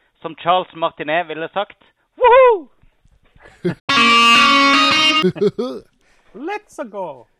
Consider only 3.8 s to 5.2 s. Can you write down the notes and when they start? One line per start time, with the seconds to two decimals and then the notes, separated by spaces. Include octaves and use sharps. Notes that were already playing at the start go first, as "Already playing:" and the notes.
3.90 C#4
3.97 A#3
4.35 C#4
4.73 D#4
4.92 D#4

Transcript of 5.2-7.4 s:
Let's go!